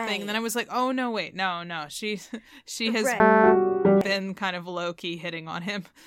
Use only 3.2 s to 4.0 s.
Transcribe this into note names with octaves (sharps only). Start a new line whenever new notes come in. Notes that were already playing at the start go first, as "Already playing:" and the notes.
Already playing: G3 A3
F#4
G3